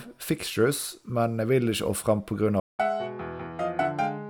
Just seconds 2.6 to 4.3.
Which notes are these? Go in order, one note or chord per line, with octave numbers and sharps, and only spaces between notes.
G#3 E5 F#5
B2
E2
E2
F3 D#5 F5
D3 E5 F#5
G#3 F5 G5